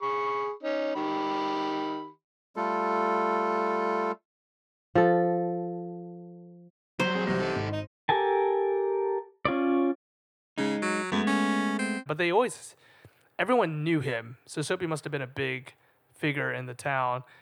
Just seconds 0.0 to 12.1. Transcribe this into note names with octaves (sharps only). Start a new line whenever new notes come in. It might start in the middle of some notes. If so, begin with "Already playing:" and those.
G#4 B5 C#6
C#4 D#4
D#3 G4 B5
G3 A3 F4 A4
F3 A4
F#3 G3 C5 A#5 C6 G6
C4 G#4
C2 C3 E3 A#6
D#4 A4
G#1
D#4
G4 A4 A#4 G#5 A5
C#4 F4 C#5 D5
C#3 G#3 D#4
F#3
F#2 G#3 A3 B3
C#4
C4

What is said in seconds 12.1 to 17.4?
But they always, everyone knew him, so Soapy must have been a big figure in the town.